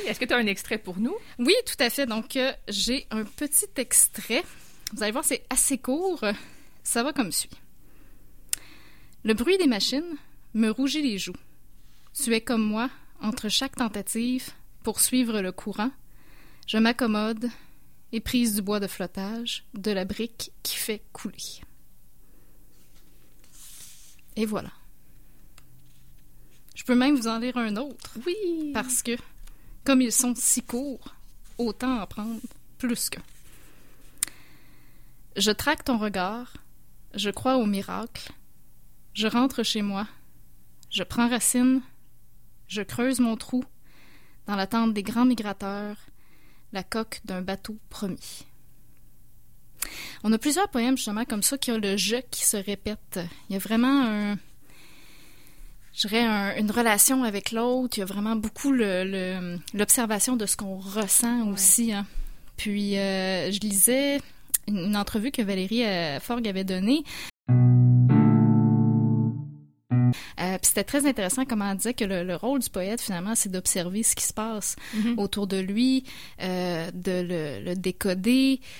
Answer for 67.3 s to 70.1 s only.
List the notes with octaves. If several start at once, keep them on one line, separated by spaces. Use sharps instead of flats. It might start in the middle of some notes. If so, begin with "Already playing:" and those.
B1 B2
A#2 D3 F3 A3
B2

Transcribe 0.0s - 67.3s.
Est-ce que tu as un extrait pour nous? Oui, tout à fait. Donc, euh, j'ai un petit extrait. Vous allez voir, c'est assez court. Ça va comme suit. Le bruit des machines me rougit les joues. Tu es comme moi, entre chaque tentative pour suivre le courant. Je m'accommode, éprise du bois de flottage, de la brique qui fait couler. Et voilà. Je peux même vous en lire un autre. Oui. Parce que, comme ils sont si courts, autant en prendre plus qu'un. Je traque ton regard, je crois au miracle, je rentre chez moi, je prends racine, je creuse mon trou, dans la tente des grands migrateurs, la coque d'un bateau promis. On a plusieurs poèmes justement comme ça qui ont le je qui se répète. Il y a vraiment un, je dirais, une relation avec l'autre. Il y a vraiment beaucoup l'observation de ce qu'on ressent aussi. Hein. Puis, euh, je lisais une entrevue que Valérie euh, Forgue avait donnée.